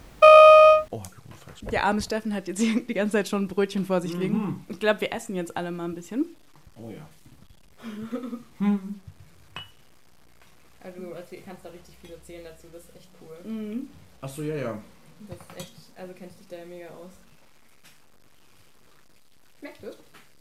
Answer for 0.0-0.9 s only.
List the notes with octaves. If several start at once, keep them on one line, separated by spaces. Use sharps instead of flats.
D#5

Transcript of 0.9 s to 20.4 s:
Oh, hab ich gut falsch. Der arme Steffen hat jetzt die ganze Zeit schon ein Brötchen vor sich liegen. Mhm. Ich glaube, wir essen jetzt alle mal ein bisschen. Oh ja. Also du kannst da richtig viel erzählen dazu, das ist echt cool. Mhm. Achso, ja, ja. Das ist echt, also kennst dich da ja mega aus. Schmeckt es?